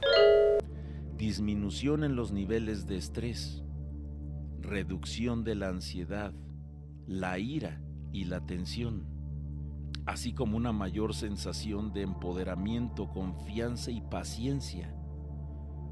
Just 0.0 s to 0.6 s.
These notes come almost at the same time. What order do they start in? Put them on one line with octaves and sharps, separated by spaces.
C#5 A#4 D5 E5 G#4